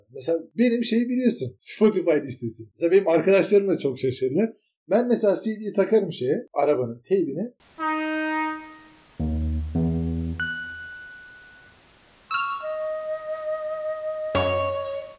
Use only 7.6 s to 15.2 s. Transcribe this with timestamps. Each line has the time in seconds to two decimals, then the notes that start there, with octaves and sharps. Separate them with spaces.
7.79 D#4
9.20 D#2
9.75 E2
10.40 F#6
12.31 C#6 E6 F6
12.62 D#5
14.35 F#2 C#5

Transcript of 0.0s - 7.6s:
Mesela benim şey biliyorsun Spotify listesi. Mesela benim arkadaşlarım da çok şaşırırlar. Ben mesela CD'yi takarım şeye, arabanın teybine.